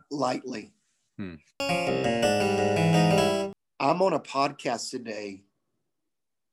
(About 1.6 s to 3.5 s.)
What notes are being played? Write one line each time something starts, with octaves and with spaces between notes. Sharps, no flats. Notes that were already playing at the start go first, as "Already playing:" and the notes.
Already playing: C#4
F3
C2
A#2
G#2 D4
G3
G#2
E3
G#2 D#4
G3
E4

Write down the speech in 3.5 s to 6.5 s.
I'm on a podcast today